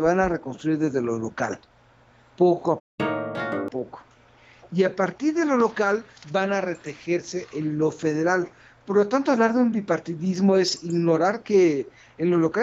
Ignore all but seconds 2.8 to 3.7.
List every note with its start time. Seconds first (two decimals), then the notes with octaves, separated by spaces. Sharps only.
3.00 A2 D#3 A#3 C#5
3.35 C#4 F4 F#4
3.52 G2